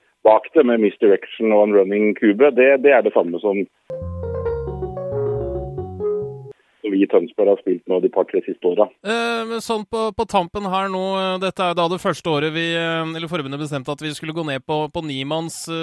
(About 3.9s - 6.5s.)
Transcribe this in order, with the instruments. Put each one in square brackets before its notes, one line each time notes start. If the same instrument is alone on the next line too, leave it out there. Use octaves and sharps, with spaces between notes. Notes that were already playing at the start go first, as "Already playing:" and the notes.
Already playing: [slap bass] D#3 [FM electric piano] C5
[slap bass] F2
[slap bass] C#3 [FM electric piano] A#4
[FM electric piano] C5
[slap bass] C#2 [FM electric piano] A#4
[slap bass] F#3 [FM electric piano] F#4
[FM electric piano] F#4
[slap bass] C3
[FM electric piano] C#5
[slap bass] A#2 [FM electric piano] G#4
[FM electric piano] F#4
[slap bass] C2
[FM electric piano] F4
[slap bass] C#3 [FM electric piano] F#4
[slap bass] F#2 [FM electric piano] F#4
[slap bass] F#3 [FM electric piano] G#4
[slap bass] C3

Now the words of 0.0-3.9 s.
bak det med misdirection og en running kube, det, det er det samme som